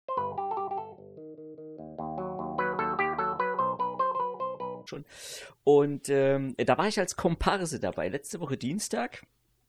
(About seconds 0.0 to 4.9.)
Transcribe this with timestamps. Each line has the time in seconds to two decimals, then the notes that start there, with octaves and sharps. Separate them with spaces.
0.08 C5
0.17 G1 B4
0.38 G2 G4
0.51 A4
0.57 G2 G4
0.71 G4
0.77 G1 A4
0.98 G1
1.17 D#3
1.38 D#3
1.58 D#3
1.78 D#2
1.98 D#2
2.18 F#3
2.39 D#2
2.58 F#3 B4
2.79 D#2 A4
2.99 D#2 G4
3.18 F#3 A4
3.39 F#3 B4
3.59 B1 C5
3.79 B1 B4
3.99 F#3 C5
4.15 C5
4.19 F#3 B4
4.39 B1 C5
4.60 B1 B4